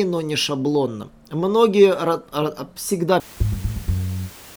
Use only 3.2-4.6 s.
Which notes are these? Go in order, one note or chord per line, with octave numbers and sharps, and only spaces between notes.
G#2
F#2
A2
E2
F#2